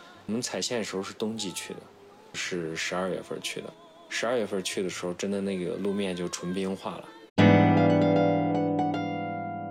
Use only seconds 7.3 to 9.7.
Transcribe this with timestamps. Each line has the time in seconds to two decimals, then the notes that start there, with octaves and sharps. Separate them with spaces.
7.38 G#2 E3 G3 B3 D4 F#5
7.77 F5
7.90 F#5
8.01 F5
8.16 F5
8.55 F#5
8.79 F#5
8.94 F5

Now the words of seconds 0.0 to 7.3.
我们踩线的时候是冬季去的，是十二月份去的。十二月份去的时候，真的那个路面就纯冰化了。